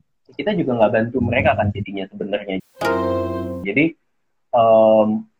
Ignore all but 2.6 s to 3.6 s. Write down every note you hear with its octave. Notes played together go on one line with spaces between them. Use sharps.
F#2 G#3 C4 E4 F4 A#4 C5 E5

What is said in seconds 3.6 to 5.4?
Jadi um,